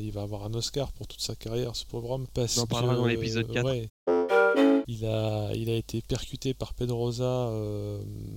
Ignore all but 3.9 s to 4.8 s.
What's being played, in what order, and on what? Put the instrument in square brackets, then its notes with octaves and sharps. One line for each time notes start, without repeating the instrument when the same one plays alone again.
[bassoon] F2
[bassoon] G3 [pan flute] A#4
[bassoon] A2 [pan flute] C#4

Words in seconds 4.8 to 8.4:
il, a, il a été percuté par Pedrosa euh,